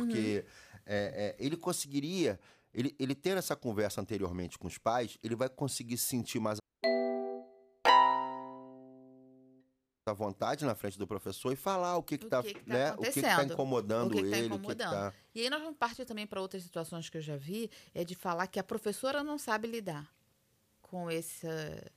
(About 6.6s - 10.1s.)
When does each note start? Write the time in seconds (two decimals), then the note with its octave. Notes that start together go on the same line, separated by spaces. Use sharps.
6.84 B3 G4 E5
7.85 C3 A#5 B5